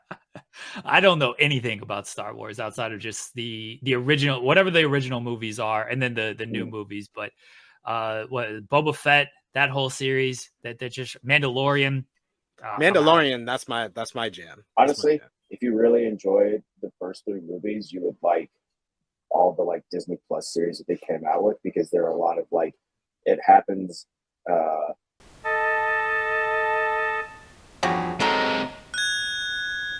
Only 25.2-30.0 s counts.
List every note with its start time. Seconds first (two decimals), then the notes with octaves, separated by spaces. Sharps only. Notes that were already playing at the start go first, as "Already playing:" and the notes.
25.44 A4 D#5 A5
27.83 E2 G2 C#3 F3 F#4 G4
28.20 C3 F#3 G#3 D#4 A4 A#4 D#5
28.94 F#6 G#6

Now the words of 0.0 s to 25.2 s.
I don't know anything about Star Wars outside of just the the original, whatever the original movies are, and then the the new mm. movies. But uh, what Boba Fett, that whole series, that that just Mandalorian. Uh, Mandalorian, that's my that's my jam. That's Honestly, my jam. if you really enjoyed the first three movies, you would like all the like Disney Plus series that they came out with because there are a lot of like it happens uh